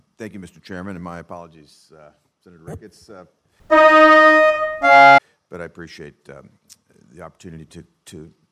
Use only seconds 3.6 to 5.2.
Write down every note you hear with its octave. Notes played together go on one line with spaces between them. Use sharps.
D#4 D#5
C#4 F5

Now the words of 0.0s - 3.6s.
thank you, Mr. Chairman, and my apologies, uh, Senator Ricketts, uh,